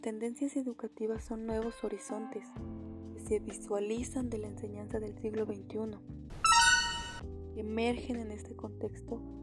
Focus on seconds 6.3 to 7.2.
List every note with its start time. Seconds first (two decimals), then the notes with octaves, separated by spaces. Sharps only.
6.44 E6
6.52 A#5
6.59 F#6